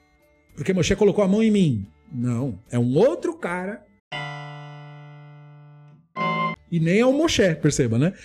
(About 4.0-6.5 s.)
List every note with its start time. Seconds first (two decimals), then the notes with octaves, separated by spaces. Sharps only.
4.12 D3 F5 B5
6.17 A1 F#3 C6